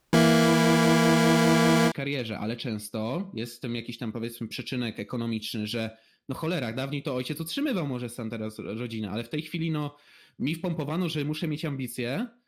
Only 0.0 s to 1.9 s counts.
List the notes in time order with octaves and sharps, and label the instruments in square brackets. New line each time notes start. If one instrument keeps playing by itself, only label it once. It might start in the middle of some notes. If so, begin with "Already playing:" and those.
[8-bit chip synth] E3 A#3 E4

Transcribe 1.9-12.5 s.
karierze, ale często jest w tym jakiś tam powiedzmy przyczynek ekonomiczny, że no cholera, dawniej to ojciec utrzymywał może sam teraz rodzinę, ale w tej chwili no mi wpompowano, że muszę mieć ambicje,